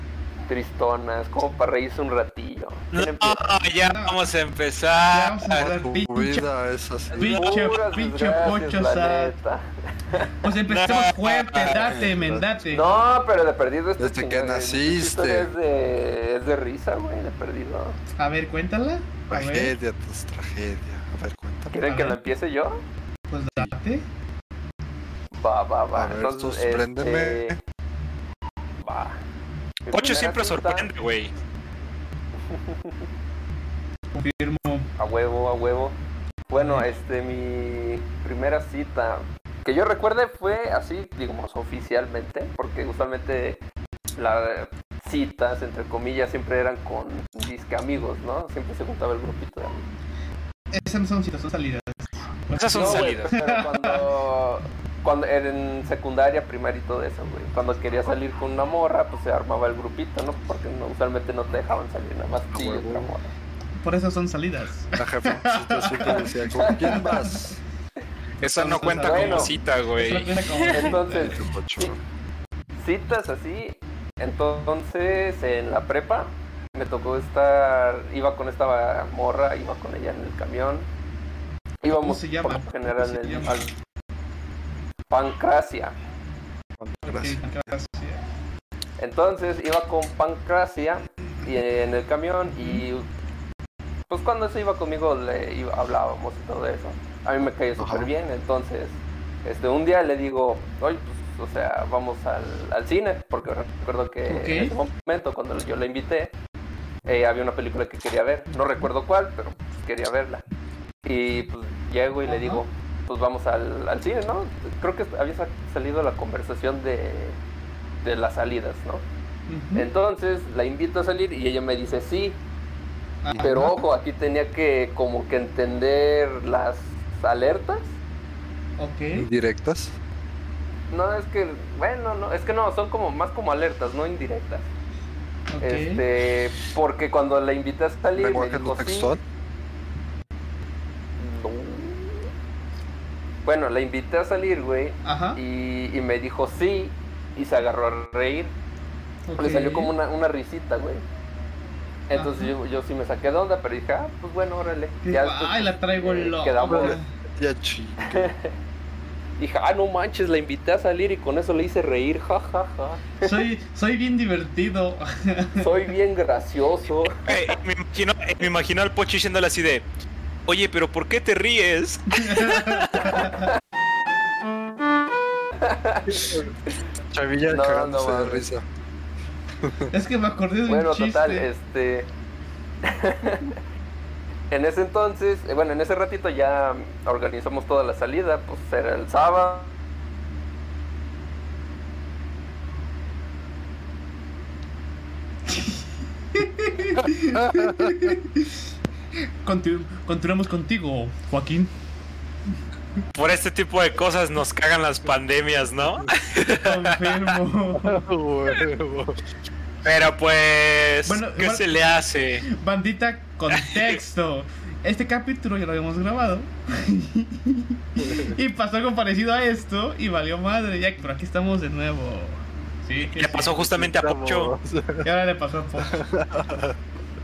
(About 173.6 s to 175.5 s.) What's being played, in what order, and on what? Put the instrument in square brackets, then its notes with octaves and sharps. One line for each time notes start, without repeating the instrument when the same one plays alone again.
[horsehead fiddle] A#5
A5
A3
D4
B4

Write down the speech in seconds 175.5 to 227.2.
Chavilla No, cagándose no de risa. Es que me acordé de un Bueno, chiste. total, este. en ese entonces, eh, bueno, en ese ratito ya organizamos toda la salida, pues era el sábado. Continu- continuamos contigo, Joaquín. Por este tipo de cosas nos cagan las pandemias, ¿no? Confirmo. Pero pues, Bueno, ¿qué se le hace? Bandita, contexto. Este capítulo ya lo habíamos grabado. y pasó algo parecido a esto y valió madre. Ya, pero aquí estamos de nuevo. Sí, Le pasó justamente a Pocho. Y ahora le pasó a Pocho.